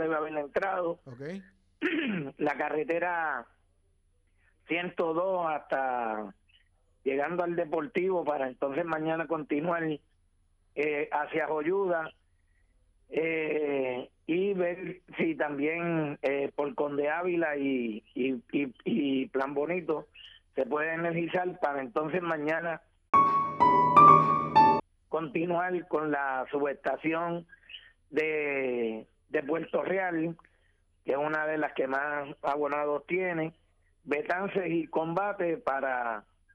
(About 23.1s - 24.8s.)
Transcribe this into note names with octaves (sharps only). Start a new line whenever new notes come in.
C#6
B5
D6
C#6
A5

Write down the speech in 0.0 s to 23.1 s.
debe haber entrado Ok. la carretera 102 hasta llegando al Deportivo para entonces mañana continuar eh, hacia Joyuda eh, y ver si también eh, por Conde Ávila y, y, y, Plan Bonito se puede energizar para entonces mañana